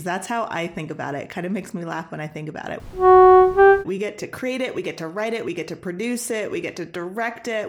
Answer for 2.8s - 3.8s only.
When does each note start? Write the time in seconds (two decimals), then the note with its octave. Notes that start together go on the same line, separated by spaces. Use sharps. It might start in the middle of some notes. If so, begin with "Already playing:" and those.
2.96 F#4
3.56 G4